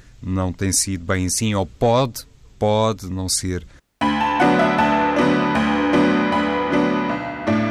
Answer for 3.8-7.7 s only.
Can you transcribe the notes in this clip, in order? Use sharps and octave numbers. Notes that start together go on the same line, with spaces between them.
D2 B5
A5
D3 F#3 B3 D4 F#5
E5
D2 A5
D3 F#3 B3 D4
D2
D3 F#3 B3 D4
D2 B5
D3 F#3 B3 D4
B1
A2 A3 D4